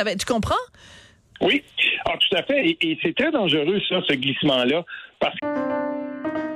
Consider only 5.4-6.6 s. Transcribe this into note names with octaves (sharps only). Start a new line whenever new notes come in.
D4
C4
D4
D#4
D#4